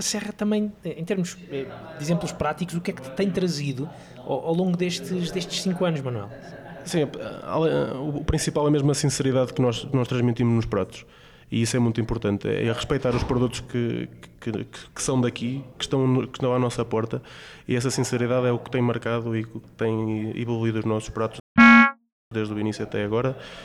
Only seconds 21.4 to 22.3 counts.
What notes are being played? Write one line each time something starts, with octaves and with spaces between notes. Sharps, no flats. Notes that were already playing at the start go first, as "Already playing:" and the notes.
A#3 C#4